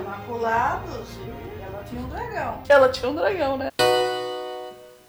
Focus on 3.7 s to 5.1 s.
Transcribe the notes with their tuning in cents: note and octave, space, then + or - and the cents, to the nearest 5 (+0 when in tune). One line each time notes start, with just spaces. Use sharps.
D#4 -15 F#4 -5 B4 +0